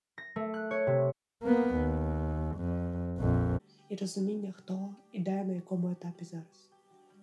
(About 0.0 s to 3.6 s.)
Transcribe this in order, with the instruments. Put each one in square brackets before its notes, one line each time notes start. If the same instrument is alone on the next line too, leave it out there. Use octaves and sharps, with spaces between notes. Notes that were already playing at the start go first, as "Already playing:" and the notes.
[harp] A#6
A3
F#6
C#5
C3
[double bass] A#3 B3
D#2
F2
A#1 F2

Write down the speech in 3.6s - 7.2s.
і розуміння, хто і де на якому етапі зараз.